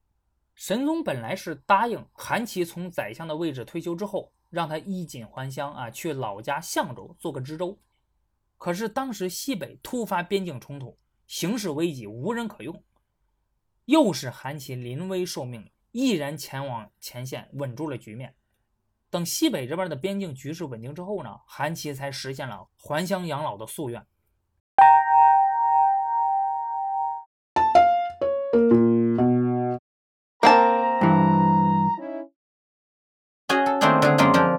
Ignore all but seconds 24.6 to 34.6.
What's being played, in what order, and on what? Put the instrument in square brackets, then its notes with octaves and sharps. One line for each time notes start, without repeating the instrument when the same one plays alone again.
[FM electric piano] G5 A#5
[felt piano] A5
F5
C#5
A#3
A#2
B2
[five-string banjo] A#3 C4 A5 [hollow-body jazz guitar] A#4 [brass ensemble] A#5
[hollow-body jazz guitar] G2 E3
[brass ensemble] C#4 D#4 E4
[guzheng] C#4 F#4 G#4 D#5 G#5
A4
D#3 A3 A#3 C4 D4 G#4
D3 G#4
F#2 G#3 A#3 F4 G#4
D3 F3 A#3